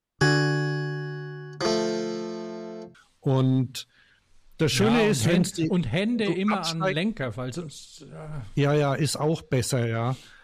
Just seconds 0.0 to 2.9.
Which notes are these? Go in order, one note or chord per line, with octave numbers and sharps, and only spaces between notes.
D3 F#4 G#5
F3 A3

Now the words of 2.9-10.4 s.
Und das Schöne Ja, ist, und, wenn Hände, und Hände immer an absteigst- Lenker, weil sonst äh, ja, ja, ist auch besser, ja.